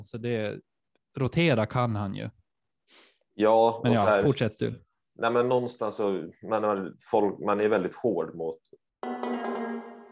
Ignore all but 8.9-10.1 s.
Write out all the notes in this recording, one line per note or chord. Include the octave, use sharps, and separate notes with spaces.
B3
B3
A#3
G#3
A#3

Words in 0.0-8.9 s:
Så det rotera kan han ju. Ja, men ja, här, fortsätt du. Nej, men någonstans så man, folk, man är väldigt hård mot